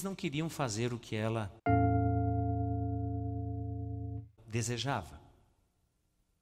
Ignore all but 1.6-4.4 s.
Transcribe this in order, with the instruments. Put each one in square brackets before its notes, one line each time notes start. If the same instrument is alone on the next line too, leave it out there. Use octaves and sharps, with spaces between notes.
[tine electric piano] E2 A2 C#4 A4 F5